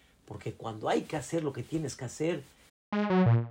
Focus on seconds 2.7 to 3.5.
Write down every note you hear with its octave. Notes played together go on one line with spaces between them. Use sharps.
G#3
F#3
A#2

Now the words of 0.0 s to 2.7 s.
porque cuando hay que hacer lo que tienes que hacer,